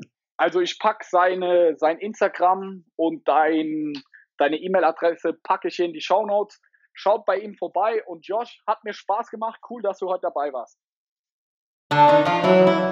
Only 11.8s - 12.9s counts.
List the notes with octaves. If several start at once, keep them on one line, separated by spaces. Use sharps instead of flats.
D3 D4
D#3 D#4
F3 F4
E3 F#3 E4
E4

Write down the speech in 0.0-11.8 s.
also ich packe seine, sein Instagram und dein, deine E-Mail-Adresse packe ich in die Show Notes. Schaut bei ihm vorbei und Josh, hat mir Spaß gemacht. Cool, dass du heute dabei warst.